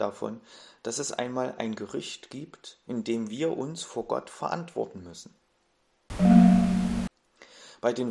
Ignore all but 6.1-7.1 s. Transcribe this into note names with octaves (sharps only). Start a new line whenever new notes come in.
F#3
A#3
A3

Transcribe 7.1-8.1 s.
Bei den